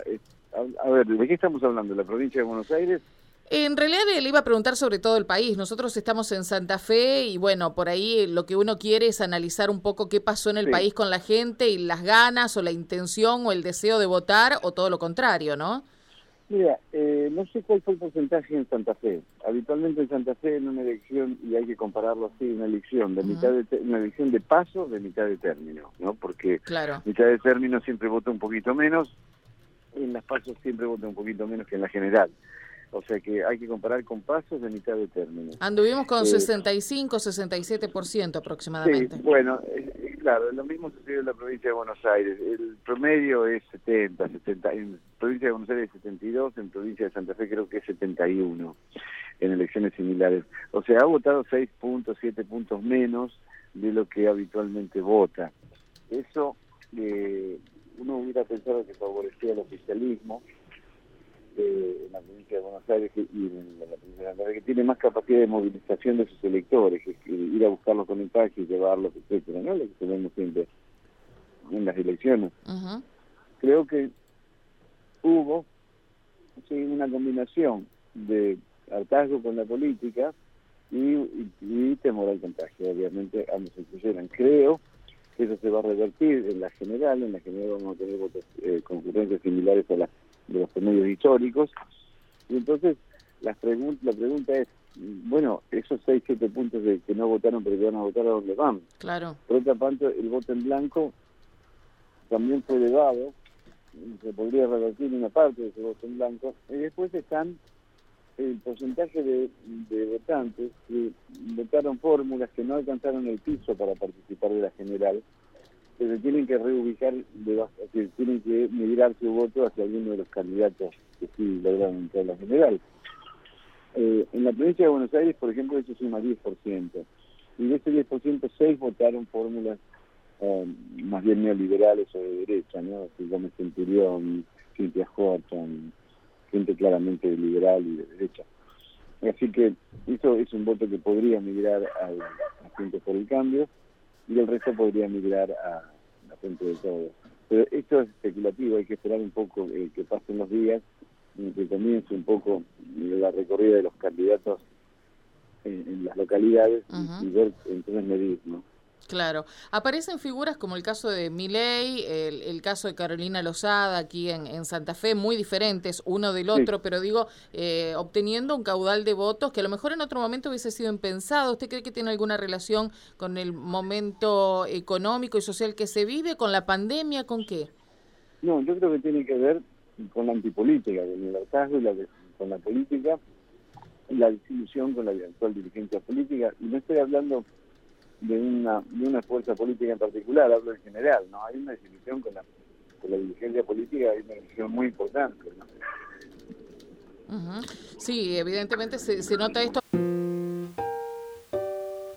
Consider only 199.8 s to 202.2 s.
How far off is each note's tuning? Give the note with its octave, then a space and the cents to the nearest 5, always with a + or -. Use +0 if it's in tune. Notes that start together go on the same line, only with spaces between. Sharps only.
F3 +0 B4 -5
A#4 +0 G5 +25
G4 -35 D5 +0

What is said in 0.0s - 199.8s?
Eh, a, ver, ¿de qué estamos hablando? ¿La provincia de Buenos Aires? En realidad le iba a preguntar sobre todo el país. Nosotros estamos en Santa Fe y bueno, por ahí lo que uno quiere es analizar un poco qué pasó en el país con la gente y las ganas o la intención o el deseo de votar o todo lo contrario, ¿no? Mira, eh, no sé cuál fue el porcentaje en Santa Fe. Habitualmente en Santa Fe en una elección, y hay que compararlo así, una elección de mitad de una elección de paso de mitad de término, ¿no? Porque claro. mitad de término siempre vota un poquito menos, y en las pasos siempre vota un poquito menos que en la general. O sea que hay que comparar con pasos de mitad de término. Anduvimos con 65, 67% aproximadamente. Sí, bueno, eh, claro, lo mismo sucedió en la provincia de Buenos Aires. El promedio es 70, 70. En provincia de Buenos Aires es 72, en provincia de Santa Fe creo que es 71 en elecciones similares. O sea, ha votado 6 puntos, 7 puntos menos de lo que habitualmente vota. Eso eh, uno hubiera pensado que favorecía el oficialismo en la provincia de Buenos Aires y en la provincia de que tiene más capacidad de movilización de sus electores, que, ir a buscarlos con el taxi, llevarlos, etcétera, ¿no? Lo que tenemos siempre en las elecciones. Creo que hubo una combinación de hartazgo con la política y, temor al contagio, obviamente ambos se incluyeran. Creo que eso se va a revertir en la general, en la general vamos a tener votos, eh, concurrencias similares a las de los promedios históricos. Y entonces la, la pregunta es, bueno, esos 6, 7 puntos de que no votaron pero que van a votar, ¿a dónde van? Claro. Por otra parte, el voto en blanco también fue elevado, se podría revertir una parte de ese voto en blanco, y después están el porcentaje de, de votantes que votaron fórmulas que no alcanzaron el piso para participar de la general, se tienen que reubicar, de, tienen que migrar su voto hacia alguno de los candidatos que sí lograron entrar a la general. Eh, en la provincia de Buenos Aires, por ejemplo, eso suma 10%. Y de ese 10%, 6 votaron fórmulas eh, más bien neoliberales o de derecha, ¿no? Así como Centurión, Cintia Horton, gente claramente liberal y de derecha. Así que eso es un voto que podría migrar a Gente por el Cambio y el resto podría migrar a la frente de todo. Pero esto es especulativo, hay que esperar un poco eh, que pasen los días y que comience un poco la recorrida de los candidatos en, las localidades y, ver entonces medir, ¿no? Claro. Aparecen figuras como el caso de Miley, el, caso de Carolina Lozada aquí en, Santa Fe, muy diferentes uno del otro, pero digo, eh, obteniendo un caudal de votos que a lo mejor en otro momento hubiese sido impensado. ¿Usted cree que tiene alguna relación con el momento económico y social que se vive, con la pandemia, con qué? No, yo creo que tiene que ver con la antipolítica, con el hartazgo y la, con la política, la disilusión con la actual dirigencia política. Y no estoy hablando de una, de una fuerza política en particular, hablo en general, ¿no? Hay una desilusión con la, con la dirigencia política, hay una desilusión muy importante, ¿no? Sí, evidentemente se, se, nota esto.